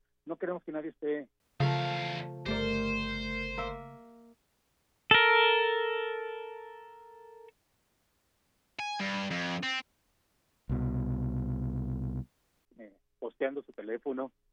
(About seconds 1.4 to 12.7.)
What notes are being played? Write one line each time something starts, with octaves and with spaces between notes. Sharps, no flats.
E2 C#3 F3 A3 A#4 F5
G1 A3 G4 A#4 C5 D5
A#3 E5
A4 A#4
G#5
G2
F2
C4
C2 B2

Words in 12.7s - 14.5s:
eh, posteando su teléfono